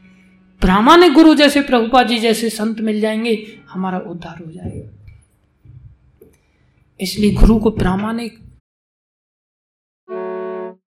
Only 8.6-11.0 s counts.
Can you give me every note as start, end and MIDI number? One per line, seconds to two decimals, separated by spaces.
10.09 10.68 54
10.09 10.68 57
10.09 10.68 66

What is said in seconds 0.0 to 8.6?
प्रामाणिक गुरु जैसे प्रभुपा जी जैसे संत मिल जाएँगे, हमारा उद्धार हो जाएगा। इसलिए गुरु को प्रामाणिक